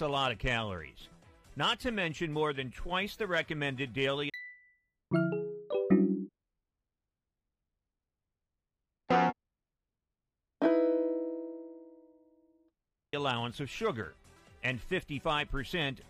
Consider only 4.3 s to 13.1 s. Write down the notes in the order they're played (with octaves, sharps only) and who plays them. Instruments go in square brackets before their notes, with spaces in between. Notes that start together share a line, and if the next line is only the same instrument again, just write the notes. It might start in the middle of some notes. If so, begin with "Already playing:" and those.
[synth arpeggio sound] B6
D3 F3 E4 E5 F6
G#4
G4 B4 D5
F#3 G3 C#4 D4 E4 F#4
[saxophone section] F#2 [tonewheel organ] F3 [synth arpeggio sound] B3
[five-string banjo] D#4 E4 B4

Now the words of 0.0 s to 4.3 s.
a lot of calories. Not to mention more than twice the recommended daily